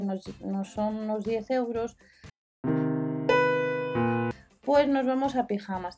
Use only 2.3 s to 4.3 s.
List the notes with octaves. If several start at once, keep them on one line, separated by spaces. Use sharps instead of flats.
C3 D#3
B4
A#2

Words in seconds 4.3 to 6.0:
pues nos vamos a pijamas.